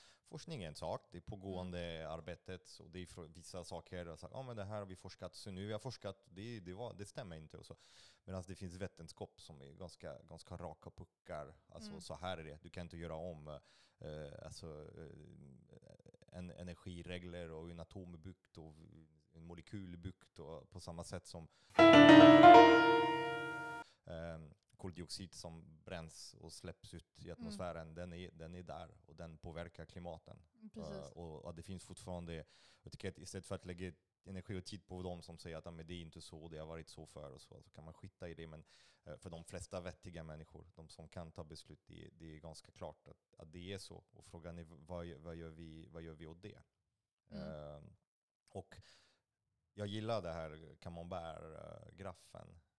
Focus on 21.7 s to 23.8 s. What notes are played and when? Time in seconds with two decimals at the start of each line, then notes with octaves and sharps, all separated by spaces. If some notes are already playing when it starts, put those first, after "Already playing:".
21.79 E4
21.93 D4
22.09 D#4
22.20 E4
22.43 F4
22.54 A#4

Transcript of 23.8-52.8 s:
eh, koldioxid som bränns och släpps ut Mm. i atmosfären, den, är, den är där och den påverkar klimaten. Eh, och, och det finns fortfarande, jag tycker att istället för att lägga energi och tid på de som säger att "Ja, men det är inte så, det har varit så för och så, så kan man skita i det. Men eh, för de flesta vettiga människor, de som kan ta beslut, det, det är ganska klart att, att det är så. Och frågan är vad, gör- vad, gör, vi, vad gör vi åt det? Mm. Eh, och jag gillar det här camembert-graffen.